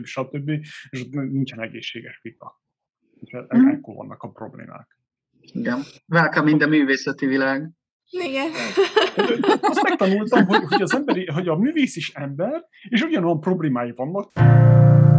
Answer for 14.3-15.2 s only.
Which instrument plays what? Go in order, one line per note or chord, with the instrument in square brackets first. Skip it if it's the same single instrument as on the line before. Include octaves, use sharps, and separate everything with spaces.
[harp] A#1 F2 A#2 D3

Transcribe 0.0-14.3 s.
stb. És ott nincsen egészséges vita. És e- mm. ekkor vannak a problémák. Igen. Welcome in the művészeti világ. Igen. Azt megtanultam, hogy, hogy, az emberi, hogy a művész is ember, és ugyanolyan problémái vannak,